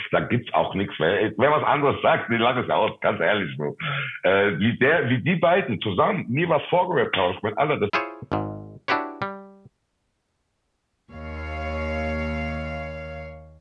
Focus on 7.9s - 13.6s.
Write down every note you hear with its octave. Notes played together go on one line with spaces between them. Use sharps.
E4 F4 G#4 C5 C#5
G#1 G#2
D4 E4 F#4 G4 B4 C#5
G3
D#2 C#5 F5